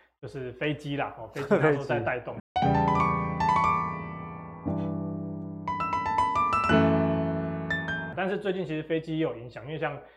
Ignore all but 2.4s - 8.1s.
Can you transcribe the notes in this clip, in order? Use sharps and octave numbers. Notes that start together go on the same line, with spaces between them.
F#5
E2 C#3 G3 G5
A5
B5
D6
C#6
A5
B5
C#6
D6
G2 E3 G3
B5
E6
B5
A5
B5
D6
E6
E6
F#2 E3 A3 F#6
A6
G6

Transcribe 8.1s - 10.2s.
但是最近其实飞机也有影响，因为像。